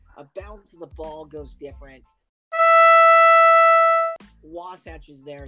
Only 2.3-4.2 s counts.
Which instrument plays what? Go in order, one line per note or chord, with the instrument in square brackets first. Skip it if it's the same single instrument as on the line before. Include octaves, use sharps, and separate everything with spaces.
[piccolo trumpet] E5